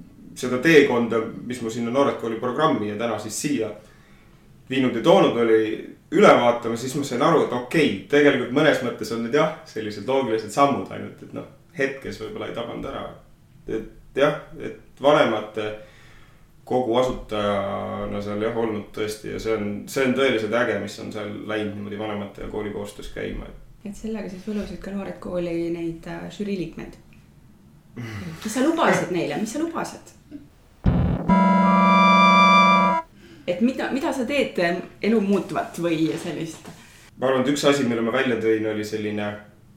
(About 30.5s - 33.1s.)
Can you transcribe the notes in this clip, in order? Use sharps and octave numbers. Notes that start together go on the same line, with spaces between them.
F1 B1 E2
F#3 G#3 E4 F5
D6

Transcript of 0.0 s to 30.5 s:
seda teekonda, mis ma sinna Noored Kooli programmi ja täna siis siia viinud ja toonud, oli üle vaatama, siis ma sain aru, et okei okay,, tegelikult mõnes mõttes on need jah, sellised loogilised sammud ainult, et noh, hetkes võib-olla ei tabanud ära. et jah, et vanemate kogu asutajana seal jah olnud tõesti ja see on, see on tõeliselt äge, mis on seal läinud niimoodi vanemate ja kooli koostöös käima. et sellega siis võlusid ka noored kooli neid äh, žürii liikmeid. mis sa lubasid neile, mis sa lubasid?